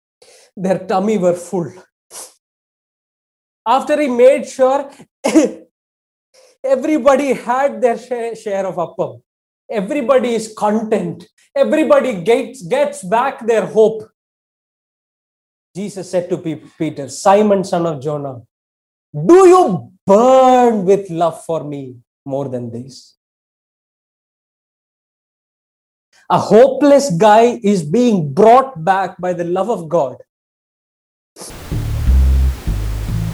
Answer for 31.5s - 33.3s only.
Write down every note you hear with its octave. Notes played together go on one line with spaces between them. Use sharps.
D1
C2
G#1
A1